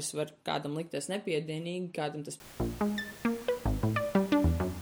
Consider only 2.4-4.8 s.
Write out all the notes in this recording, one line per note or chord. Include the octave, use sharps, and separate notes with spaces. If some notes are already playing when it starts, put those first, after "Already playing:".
A#1
G#3
A6
A#3
B4
G#1
A2
D5
G3
D4
E2
F#2